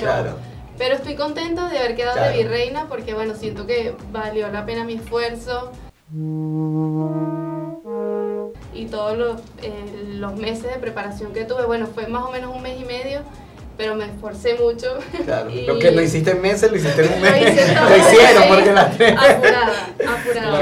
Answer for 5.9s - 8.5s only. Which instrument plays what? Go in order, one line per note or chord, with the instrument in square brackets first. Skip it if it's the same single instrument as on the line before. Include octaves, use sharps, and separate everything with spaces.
[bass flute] D#3
[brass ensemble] D#4 E4
[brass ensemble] G#3 [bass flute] A#4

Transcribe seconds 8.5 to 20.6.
y todos los, eh, los meses de preparación que tuve, bueno, fue más o menos un mes y medio pero me esforcé mucho. Claro. y Lo que no hiciste en meses, lo hiciste en un lo mes. hice Lo hicieron porque las tres. Apurada, apurada.